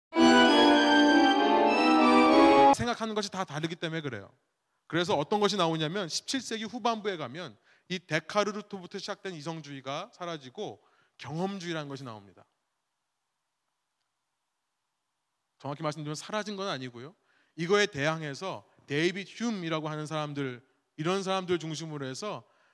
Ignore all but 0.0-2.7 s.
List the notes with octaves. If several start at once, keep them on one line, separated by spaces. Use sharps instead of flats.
B3 E4 G4 F#6
A#3 D4 F4 G#6
D4 G4 G6
C#4 E4 G4
A3 D4 F4 G#4
B3 D#4 G4 E6
B3 D#4 G4 D6
C#4 E4 G#4 C#6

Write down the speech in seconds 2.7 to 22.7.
생각하는 것이 다 다르기 때문에 그래요. 그래서 어떤 것이 나오냐면 17세기 후반부에 가면 이 데카르루트부터 시작된 이성주의가 사라지고 경험주의라는 것이 나옵니다. 정확히 말씀드리면 사라진 건 아니고요. 이거에 대항해서 데이빗 흉이라고 하는 사람들 이런 사람들 중심으로 해서